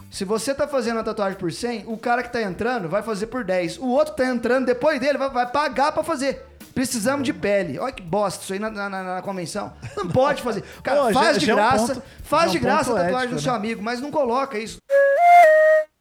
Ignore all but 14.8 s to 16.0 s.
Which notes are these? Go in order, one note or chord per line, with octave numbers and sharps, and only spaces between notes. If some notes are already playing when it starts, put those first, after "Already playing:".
C#5
F5
D#5